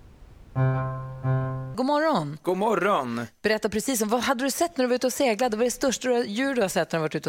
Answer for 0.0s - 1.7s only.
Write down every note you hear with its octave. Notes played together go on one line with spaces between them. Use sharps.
C3
C3